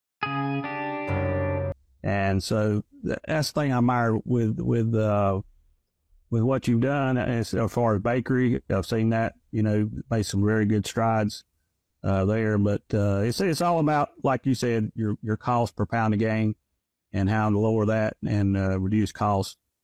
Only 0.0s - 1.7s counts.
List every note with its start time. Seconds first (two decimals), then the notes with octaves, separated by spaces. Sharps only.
0.23 C#3 G#4
0.64 D4 G4
1.07 F#1 C2 F#2